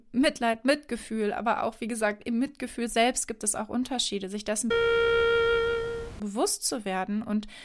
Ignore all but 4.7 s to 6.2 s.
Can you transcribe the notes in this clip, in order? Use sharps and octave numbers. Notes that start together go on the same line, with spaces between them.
A#4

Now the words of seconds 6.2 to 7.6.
bewusst zu werden und